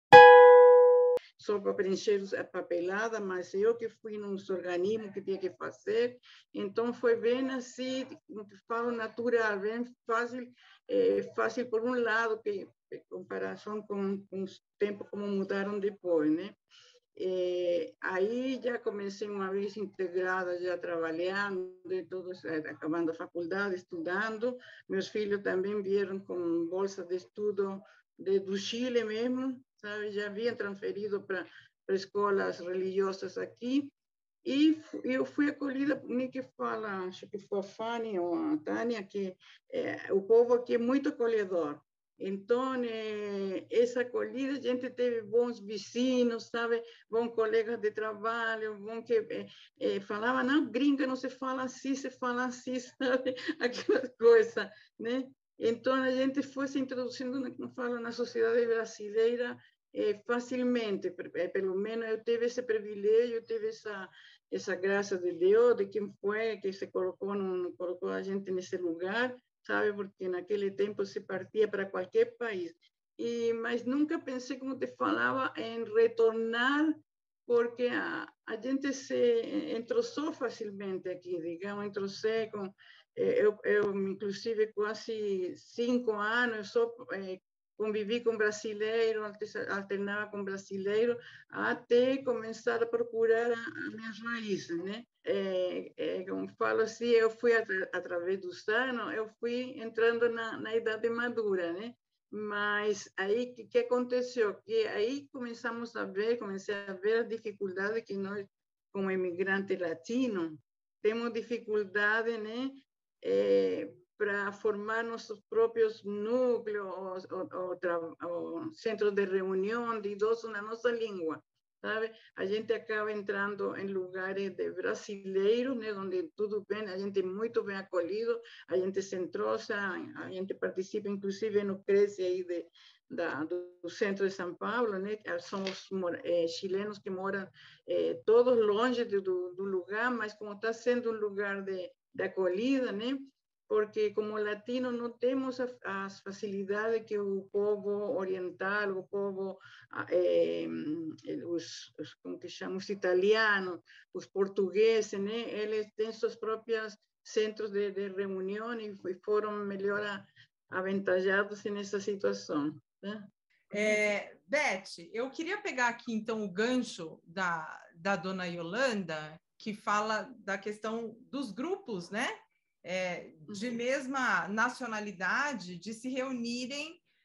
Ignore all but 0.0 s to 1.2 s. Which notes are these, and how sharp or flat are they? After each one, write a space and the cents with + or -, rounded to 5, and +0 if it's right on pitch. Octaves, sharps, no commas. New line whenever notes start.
B4 +0 G#5 +0